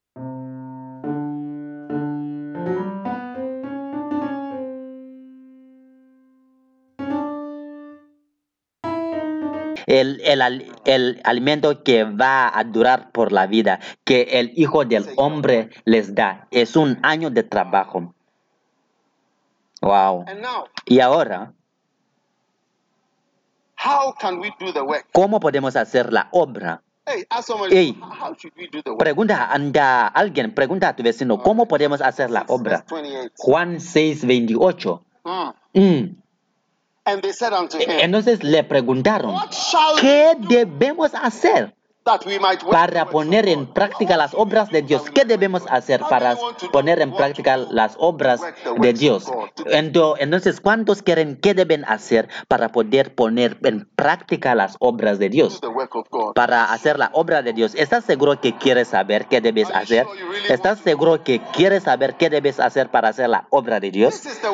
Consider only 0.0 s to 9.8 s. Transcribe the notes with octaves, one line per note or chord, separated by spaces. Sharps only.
C3
D3
D3
F3
F#3
G3
B3
C4
C#4
D4
D4
C#4
C4
C#4
D4
E4
D#4
D4
D#4